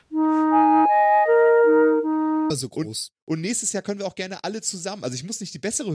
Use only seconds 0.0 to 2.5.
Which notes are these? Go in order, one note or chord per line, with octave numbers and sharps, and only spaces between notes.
D#4
G#5
D#5
A#4
D#4
D#4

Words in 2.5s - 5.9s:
Aber so und, groß. und nächstes Jahr können wir auch gerne alle zusammen, also ich muss nicht die bessere